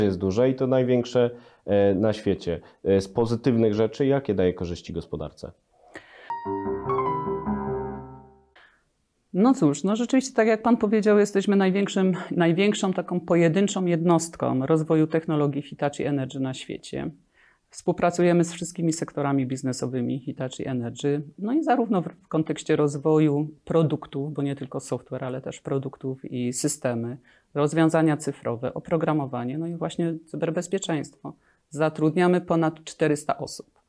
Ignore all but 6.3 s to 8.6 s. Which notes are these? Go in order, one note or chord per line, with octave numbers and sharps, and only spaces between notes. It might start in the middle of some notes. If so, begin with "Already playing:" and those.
Already playing: A#5
G2
C2
C3 C#6
C6
D#3 B5
C2
C#2
C3